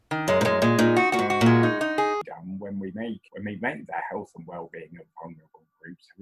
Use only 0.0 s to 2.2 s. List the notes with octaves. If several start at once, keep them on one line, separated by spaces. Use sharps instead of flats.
D#3
F#2 G#3
G#2
F#2 G#3
A#2 G#3
A#2 D#4
F#4
A#2 F#4
G#2
F#4
A#2
G#3
D#4
D#4
G#4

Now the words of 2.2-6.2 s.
done when we make when we make the health and well-being of vulnerable groups a